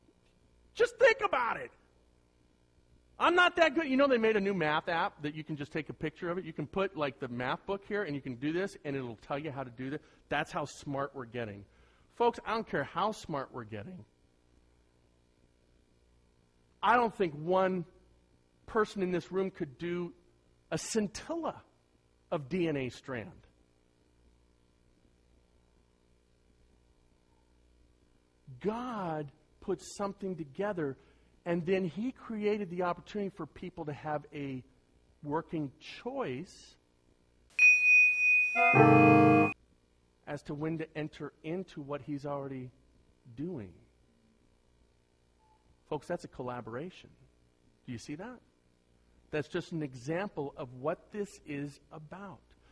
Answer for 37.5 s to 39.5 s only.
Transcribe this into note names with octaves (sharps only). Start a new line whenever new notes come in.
D#7
B3 F5
G#2 C3 D#3 A#3 G4 A4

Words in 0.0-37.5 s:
just think about it. I'm not that good. You know, they made a new math app that you can just take a picture of it. You can put like the math book here and you can do this and it'll tell you how to do this. That's how smart we're getting. Folks, I don't care how smart we're getting. I don't think one person in this room could do a scintilla of DNA strand. God put something together, and then He created the opportunity for people to have a working choice